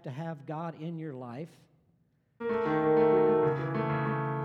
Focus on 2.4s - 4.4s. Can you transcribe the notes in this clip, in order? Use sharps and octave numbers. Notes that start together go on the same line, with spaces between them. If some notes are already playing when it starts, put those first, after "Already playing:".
Already playing: A#3
A3
D#3
D#3
A3
F#3
A3
C#3
E3
A3
C#3
A3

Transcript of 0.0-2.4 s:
to have God in your life